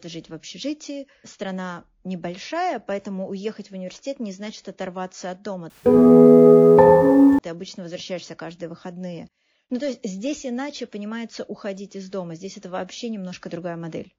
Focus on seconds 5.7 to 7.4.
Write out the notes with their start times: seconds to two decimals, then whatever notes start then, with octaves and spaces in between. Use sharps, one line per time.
5.86 E3 B3 G#4
6.78 C5 A5
7.01 C#4